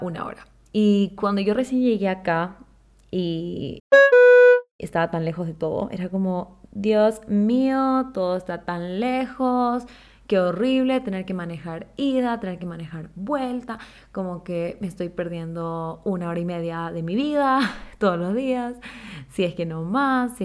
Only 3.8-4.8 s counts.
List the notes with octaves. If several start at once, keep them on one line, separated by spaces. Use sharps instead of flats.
C#5
B4